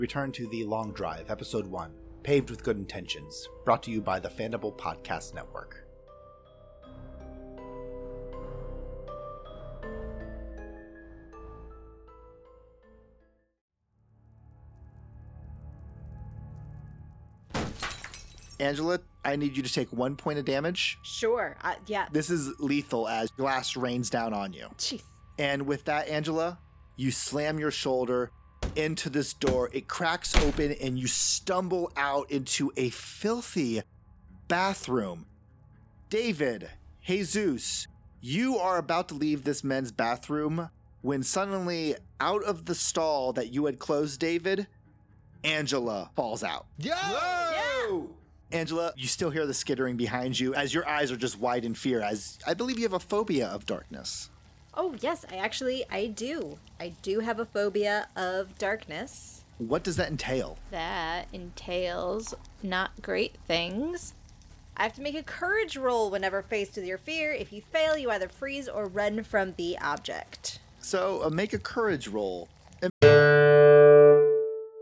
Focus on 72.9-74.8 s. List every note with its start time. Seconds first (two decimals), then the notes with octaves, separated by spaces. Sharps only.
73.02 D3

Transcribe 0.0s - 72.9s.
return to The Long Drive, Episode 1, Paved with Good Intentions, brought to you by the Fandible Podcast Network. Angela, I need you to take one point of damage. Sure. Uh, yeah. This is lethal as glass rains down on you. Jeez. And with that, Angela, you slam your shoulder into this door. It cracks open and you stumble out into a filthy bathroom. David, Jesus, you are about to leave this men's bathroom when suddenly, out of the stall that you had closed, David, Angela falls out. Yo! Angela, you still hear the skittering behind you as your eyes are just wide in fear, as I believe you have a phobia of darkness. Oh, yes, I actually I do. I do have a phobia of darkness. What does that entail? That entails not great things. I have to make a courage roll whenever faced with your fear. If you fail, you either freeze or run from the object. So, uh, make a courage roll. And